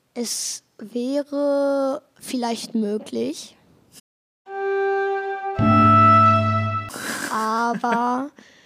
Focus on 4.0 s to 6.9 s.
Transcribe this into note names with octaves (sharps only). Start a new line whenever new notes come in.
G4
G#2 A3 D4 E5